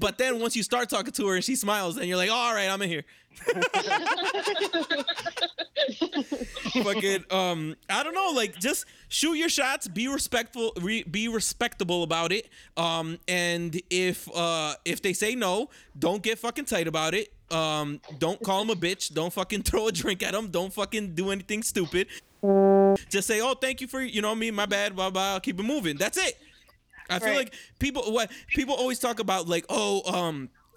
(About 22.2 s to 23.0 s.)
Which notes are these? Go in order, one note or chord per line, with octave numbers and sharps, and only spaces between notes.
G3